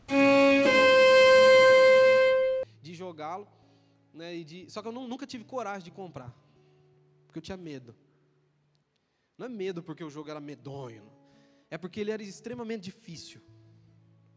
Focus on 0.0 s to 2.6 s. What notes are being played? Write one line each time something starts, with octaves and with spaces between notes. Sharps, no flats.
C#4
C5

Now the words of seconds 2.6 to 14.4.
de jogá-lo. Né, de, só que eu não, nunca tive coragem de comprar. Porque eu tinha medo. Não é medo porque o jogo era medonho. É porque ele era extremamente difícil.